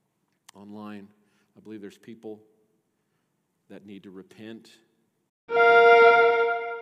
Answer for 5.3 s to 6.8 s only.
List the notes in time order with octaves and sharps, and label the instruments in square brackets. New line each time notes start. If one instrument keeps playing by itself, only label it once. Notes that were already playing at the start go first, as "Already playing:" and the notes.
[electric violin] A#4 F5